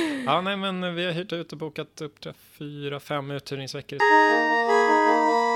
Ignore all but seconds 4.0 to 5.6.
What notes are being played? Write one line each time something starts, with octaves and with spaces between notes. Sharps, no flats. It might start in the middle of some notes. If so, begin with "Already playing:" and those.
Already playing: G#4 A#5
D#4
A#3
A#3
G#4 B5
D#4
A#3
A#3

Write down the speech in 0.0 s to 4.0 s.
Ja, nej, men vi har hyrt ut och bokat upp till fyra, fem uthyrningsveckor i